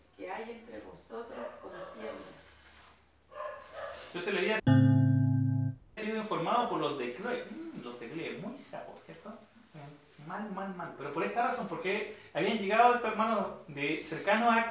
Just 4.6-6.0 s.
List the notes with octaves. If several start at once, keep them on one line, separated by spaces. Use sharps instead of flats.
A2 C#3 C4